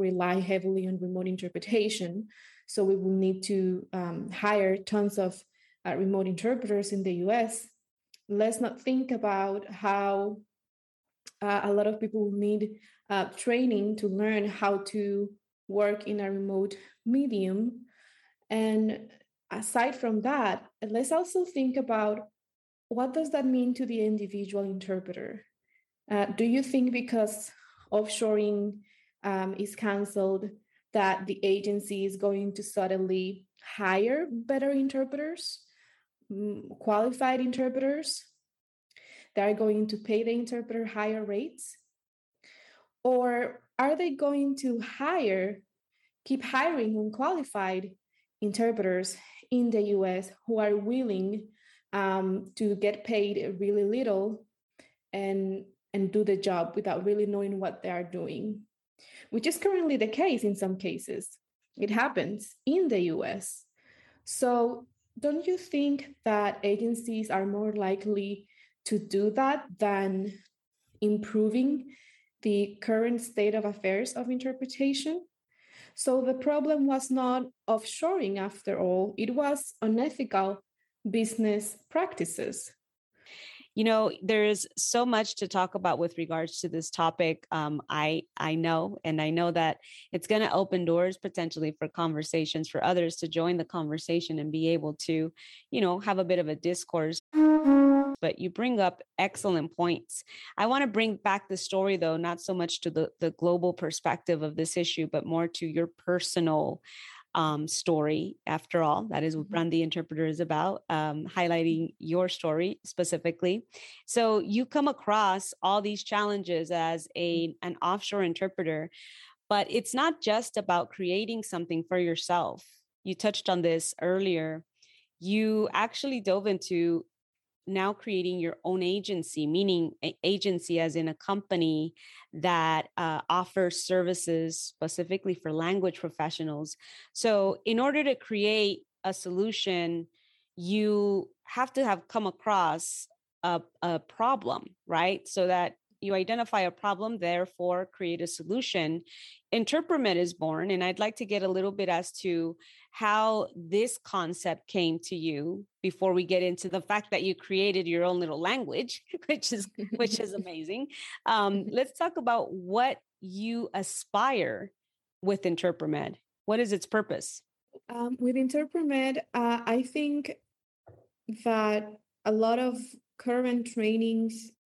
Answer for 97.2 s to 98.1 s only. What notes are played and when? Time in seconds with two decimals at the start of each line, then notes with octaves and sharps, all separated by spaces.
97.35 D#4
97.64 C#4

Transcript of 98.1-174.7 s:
but you bring up excellent points. I want to bring back the story though not so much to the the global perspective of this issue but more to your personal um, story. After all, that is what mm-hmm. Brand the Interpreter is about, um, highlighting your story specifically. So you come across all these challenges as a mm-hmm. an offshore interpreter, but it's not just about creating something for yourself. You touched on this earlier. You actually dove into now creating your own agency, meaning agency as in a company that uh, offers services specifically for language professionals. So, in order to create a solution, you have to have come across a, a problem, right? So that you identify a problem, therefore create a solution. Interpremed is born, and I'd like to get a little bit as to how this concept came to you before we get into the fact that you created your own little language, which is which is amazing. Um, let's talk about what you aspire with Interpremed. What is its purpose? Um, with Interpremed, uh, I think that a lot of current trainings